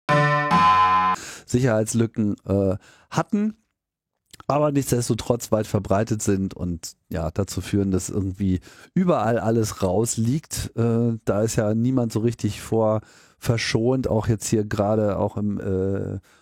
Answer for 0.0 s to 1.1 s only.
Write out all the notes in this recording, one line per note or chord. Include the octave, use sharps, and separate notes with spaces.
D3
F#2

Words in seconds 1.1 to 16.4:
Sicherheitslücken äh, hatten aber nichtsdestotrotz weit verbreitet sind und ja, dazu führen, dass irgendwie überall alles rausliegt. Äh, da ist ja niemand so richtig vor verschont, auch jetzt hier gerade auch im äh,